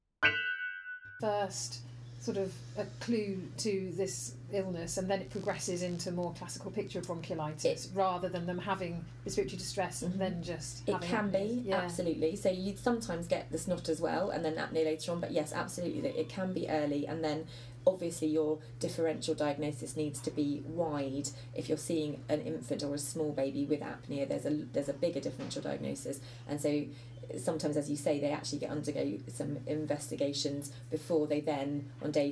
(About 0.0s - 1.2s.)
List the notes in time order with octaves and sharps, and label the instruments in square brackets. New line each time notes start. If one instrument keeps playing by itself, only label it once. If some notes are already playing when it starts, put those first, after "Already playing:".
[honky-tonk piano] F#6 G6 B6 C#7 E7 F7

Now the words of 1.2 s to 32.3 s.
first sort of a clue to this illness and then it progresses into more classical picture of bronchiolitis it, rather than them having respiratory distress and mm-hmm. then just it can be yeah. absolutely so you'd sometimes get the snot as well and then apnea later on but yes absolutely it can be early and then obviously your differential diagnosis needs to be wide if you're seeing an infant or a small baby with apnea there's a there's a bigger differential diagnosis and so sometimes as you say they actually get undergo some investigations before they then on day